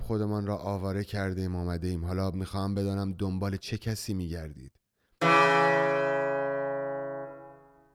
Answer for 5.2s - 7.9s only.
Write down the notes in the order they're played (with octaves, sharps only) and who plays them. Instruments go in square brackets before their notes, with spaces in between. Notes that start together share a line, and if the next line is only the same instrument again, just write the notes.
[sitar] C#3 E3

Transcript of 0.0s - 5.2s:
خودمان را آواره کردیم آمده ایم حالا می‌خواهم بدانم دنبال چه کسی میگردید.